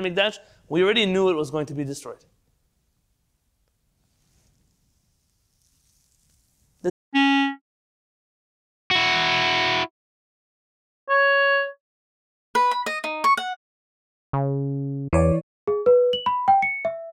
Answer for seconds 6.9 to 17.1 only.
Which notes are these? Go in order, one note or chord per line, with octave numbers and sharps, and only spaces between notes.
C#4
E4 F#4
C#5
B4
B5
D#5
D#4
C#6
F#5
C#3
E2 E3 C#5 D5
G#4
B4
F#7
B5
G5
C#7
E5